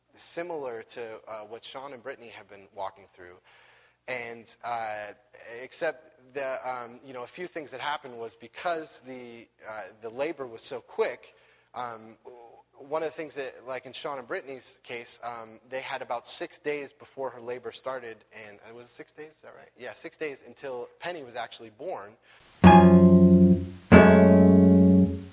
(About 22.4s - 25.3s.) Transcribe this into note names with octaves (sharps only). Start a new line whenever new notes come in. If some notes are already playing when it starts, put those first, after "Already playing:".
F#2 F3 G#5
F#2 G#3 A3 C#4